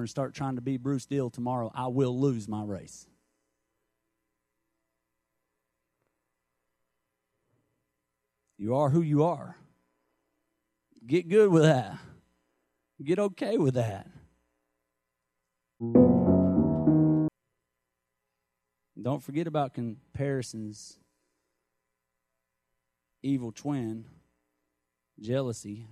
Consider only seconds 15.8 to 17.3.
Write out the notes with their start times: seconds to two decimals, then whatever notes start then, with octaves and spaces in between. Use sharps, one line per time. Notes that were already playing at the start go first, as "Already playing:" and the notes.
Already playing: A#2
15.95 F#1 B3
16.26 F#2
16.56 D#2
16.87 D#3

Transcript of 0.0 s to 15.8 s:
and start trying to be Bruce Deal tomorrow, I will lose my race. You are who you are. Get good with that. Get okay with that.